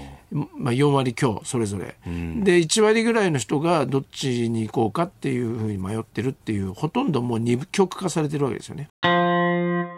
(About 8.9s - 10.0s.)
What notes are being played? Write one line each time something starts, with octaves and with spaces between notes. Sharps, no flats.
F3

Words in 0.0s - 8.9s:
まあ、4割強それぞれ、で1割ぐらいの人がどっちに行こうかっていうふうに迷ってるっていうほとんどもう二極化されてるわけですよね。